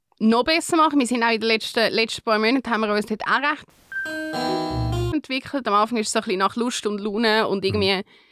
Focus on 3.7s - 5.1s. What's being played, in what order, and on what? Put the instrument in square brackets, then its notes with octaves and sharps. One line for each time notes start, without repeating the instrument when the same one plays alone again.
[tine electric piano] G6
[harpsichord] D#4
D#3 E3 B3
[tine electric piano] F#4
C2 A#2
[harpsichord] F4